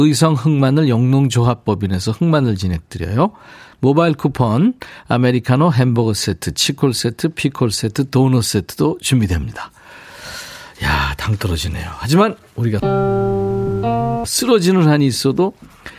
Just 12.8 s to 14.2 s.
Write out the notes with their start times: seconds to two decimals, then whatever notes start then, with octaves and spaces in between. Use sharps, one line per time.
12.82 C3 G3
13.07 A#2
13.33 G#2
13.50 A#2
13.67 G#2
13.83 A#2 A#3
14.00 C3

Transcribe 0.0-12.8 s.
의성 흑마늘 영농조합법인에서 흑마늘 진행드려요. 모바일 쿠폰, 아메리카노 햄버거 세트, 치콜 세트, 피콜 세트, 도넛 세트도 준비됩니다. 야, 당 떨어지네요. 하지만 우리가